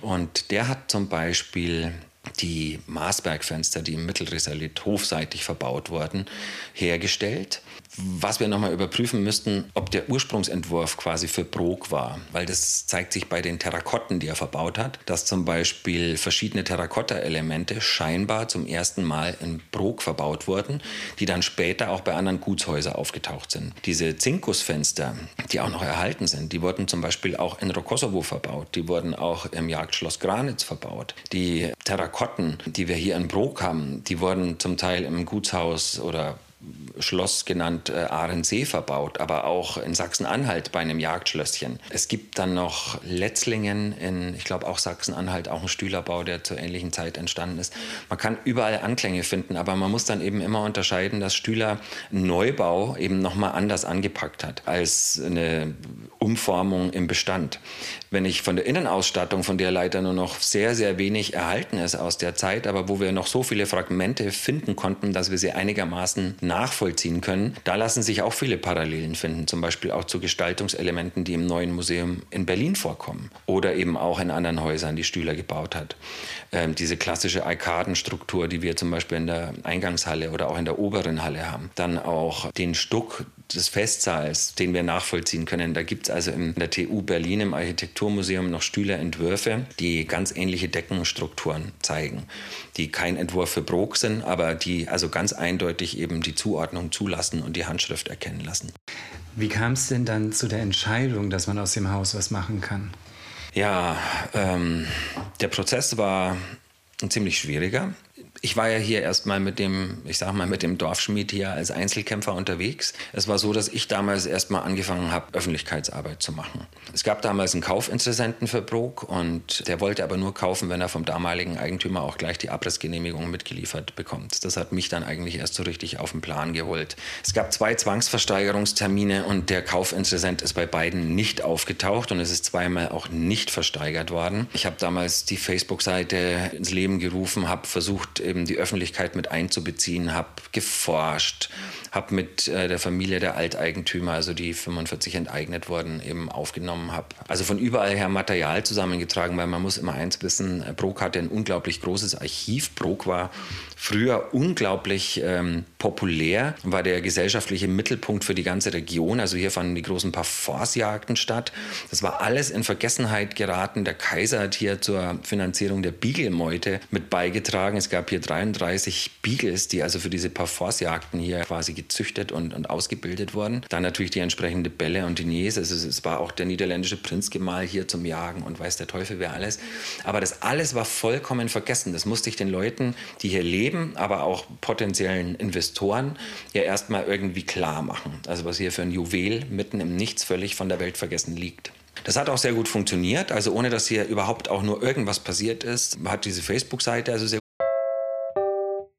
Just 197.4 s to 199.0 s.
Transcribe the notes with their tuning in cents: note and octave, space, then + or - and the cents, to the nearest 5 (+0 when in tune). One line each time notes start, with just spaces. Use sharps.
C#5 -35 E5 +5
G4 +0 D5 +25 G5 +0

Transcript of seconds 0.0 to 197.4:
Der hat zum Beispiel die Maßbergfenster, die im Mittelrisalit hofseitig verbaut wurden, hergestellt was wir nochmal überprüfen müssten, ob der Ursprungsentwurf quasi für Brok war, weil das zeigt sich bei den Terrakotten, die er verbaut hat, dass zum Beispiel verschiedene Terrakotta-Elemente scheinbar zum ersten Mal in Brok verbaut wurden, die dann später auch bei anderen Gutshäusern aufgetaucht sind. Diese Zinkusfenster, die auch noch erhalten sind, die wurden zum Beispiel auch in Rokosovo verbaut, die wurden auch im Jagdschloss Granitz verbaut. Die Terrakotten, die wir hier in Brok haben, die wurden zum Teil im Gutshaus oder Schloss genannt äh, Ahrensee verbaut, aber auch in Sachsen-Anhalt bei einem Jagdschlösschen. Es gibt dann noch Letzlingen in, ich glaube auch Sachsen-Anhalt, auch ein Stühlerbau, der zur ähnlichen Zeit entstanden ist. Man kann überall Anklänge finden, aber man muss dann eben immer unterscheiden, dass Stühler Neubau eben nochmal anders angepackt hat als eine Umformung im Bestand. Wenn ich von der Innenausstattung, von der leider nur noch sehr, sehr wenig erhalten ist aus der Zeit, aber wo wir noch so viele Fragmente finden konnten, dass wir sie einigermaßen nachvollziehen können, da lassen sich auch viele Parallelen finden, zum Beispiel auch zu Gestaltungselementen, die im neuen Museum in Berlin vorkommen oder eben auch in anderen Häusern, die Stühler gebaut hat. Ähm, diese klassische Arkadenstruktur, die wir zum Beispiel in der Eingangshalle oder auch in der oberen Halle haben. Dann auch den Stuck des Festsaals, den wir nachvollziehen können. Da gibt es also in der TU Berlin im Architekturmuseum noch Stühlerentwürfe, die ganz ähnliche Deckenstrukturen zeigen, die kein Entwurf für Brok sind, aber die also ganz eindeutig eben die Zuordnung zulassen und die Handschrift erkennen lassen. Wie kam es denn dann zu der Entscheidung, dass man aus dem Haus was machen kann? Ja, ähm, der Prozess war ein ziemlich schwieriger ich war ja hier erstmal mit dem, ich sag mal, mit dem Dorfschmied hier als Einzelkämpfer unterwegs. Es war so, dass ich damals erstmal angefangen habe, Öffentlichkeitsarbeit zu machen. Es gab damals einen Kaufinteressenten für Brok und der wollte aber nur kaufen, wenn er vom damaligen Eigentümer auch gleich die Abrissgenehmigung mitgeliefert bekommt. Das hat mich dann eigentlich erst so richtig auf den Plan geholt. Es gab zwei Zwangsversteigerungstermine und der Kaufinteressent ist bei beiden nicht aufgetaucht und es ist zweimal auch nicht versteigert worden. Ich habe damals die Facebook-Seite ins Leben gerufen, habe versucht, eben die Öffentlichkeit mit einzubeziehen, habe geforscht, habe mit äh, der Familie der Alteigentümer, also die 45 enteignet wurden, eben aufgenommen, habe also von überall her Material zusammengetragen, weil man muss immer eins wissen, Brok hatte ein unglaublich großes Archiv. Brok war früher unglaublich ähm, populär, war der gesellschaftliche Mittelpunkt für die ganze Region. Also hier fanden die großen Parforcejagden statt. Das war alles in Vergessenheit geraten. Der Kaiser hat hier zur Finanzierung der Beagle-Meute mit beigetragen. Es gab hier 33 Beagles, die also für diese Parforcejagden hier quasi gezüchtet und, und ausgebildet wurden. Dann natürlich die entsprechende Bälle und Diniers. Also es war auch der niederländische Prinzgemahl hier zum Jagen und weiß der Teufel wer alles. Aber das alles war vollkommen vergessen. Das musste ich den Leuten, die hier leben, aber auch potenziellen Investoren ja erstmal irgendwie klar machen. Also was hier für ein Juwel mitten im Nichts völlig von der Welt vergessen liegt. Das hat auch sehr gut funktioniert. Also ohne dass hier überhaupt auch nur irgendwas passiert ist, hat diese Facebook-Seite also sehr